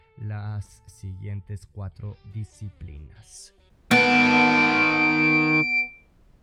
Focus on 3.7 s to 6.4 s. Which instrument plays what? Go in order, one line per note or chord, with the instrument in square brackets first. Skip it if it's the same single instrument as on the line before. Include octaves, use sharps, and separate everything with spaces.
[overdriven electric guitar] D#3 A5 [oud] B3 [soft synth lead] D7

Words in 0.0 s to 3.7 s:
las siguientes cuatro disciplinas.